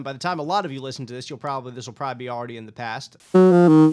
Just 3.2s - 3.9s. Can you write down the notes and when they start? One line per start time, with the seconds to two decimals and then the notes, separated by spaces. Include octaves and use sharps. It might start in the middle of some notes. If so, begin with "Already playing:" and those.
3.34 F#3
3.51 F3
3.68 D#3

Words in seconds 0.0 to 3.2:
By the time a lot of you listen to this, you'll probably this will probably be already in the past.